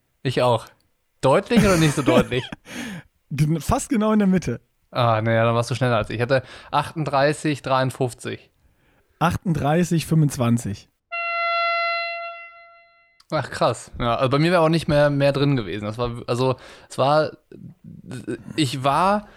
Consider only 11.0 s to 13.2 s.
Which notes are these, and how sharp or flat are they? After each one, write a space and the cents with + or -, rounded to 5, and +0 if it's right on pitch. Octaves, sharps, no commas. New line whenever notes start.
F5 -45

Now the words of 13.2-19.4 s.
Ach krass. Ja, also bei mir wäre auch nicht mehr mehr drin gewesen. Das war also es war ich war